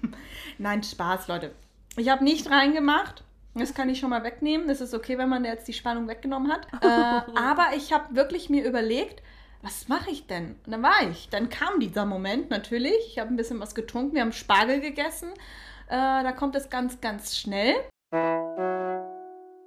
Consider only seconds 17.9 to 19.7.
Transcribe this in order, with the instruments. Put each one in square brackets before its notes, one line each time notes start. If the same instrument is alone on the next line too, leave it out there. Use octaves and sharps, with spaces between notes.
[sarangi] E3
F#3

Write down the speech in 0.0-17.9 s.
Nein, Spaß, Leute. Ich habe nicht reingemacht. Das kann ich schon mal wegnehmen. Das ist okay, wenn man jetzt die Spannung weggenommen hat. Äh, aber ich habe wirklich mir überlegt, was mache ich denn? Und dann war ich. Dann kam dieser Moment natürlich. Ich habe ein bisschen was getrunken. Wir haben Spargel gegessen. Äh, da kommt es ganz, ganz schnell.